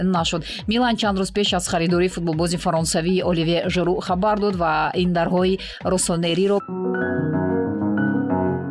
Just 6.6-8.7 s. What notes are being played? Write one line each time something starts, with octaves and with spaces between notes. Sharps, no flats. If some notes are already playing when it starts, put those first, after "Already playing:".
Already playing: E6
F#3
B3
F#6
F#2 G#6
D#3
F#2
A#3
G#2
G#2
C#3 F#6
B3
F#2
C#3